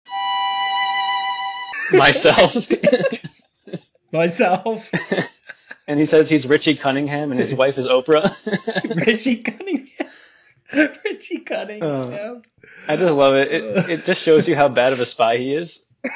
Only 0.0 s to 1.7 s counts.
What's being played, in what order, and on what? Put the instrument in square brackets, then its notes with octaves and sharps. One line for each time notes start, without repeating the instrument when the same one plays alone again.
[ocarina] G5 [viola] B5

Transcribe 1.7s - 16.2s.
myself. myself. and he says he's Richie Cunningham and his wife is Oprah. Richie Cunningham. Richie Cunningham. Uh, I just love it. it. It just shows you how bad of a spy he is.